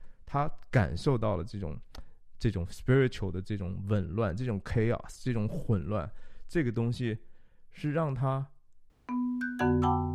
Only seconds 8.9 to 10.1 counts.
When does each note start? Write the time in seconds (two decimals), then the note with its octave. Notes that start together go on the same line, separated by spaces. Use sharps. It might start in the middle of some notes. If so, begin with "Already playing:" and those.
9.09 B3
9.41 F#6 G6
9.59 F2 D3 B3 F#4 F#5 G#6
9.82 F#5 G5 A5 B5 D6 E6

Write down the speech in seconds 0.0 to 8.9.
他感受到了这种，这种 spiritual 的这种紊乱，这种 chaos，这种混乱，这个东西是让他